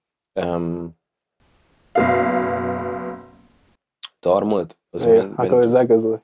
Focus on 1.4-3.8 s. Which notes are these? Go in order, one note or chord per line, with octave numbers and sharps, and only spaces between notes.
F#1 B2 F5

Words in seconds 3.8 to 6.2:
die Armut. Also ja, wenn, ich wenn, kann sagen, so.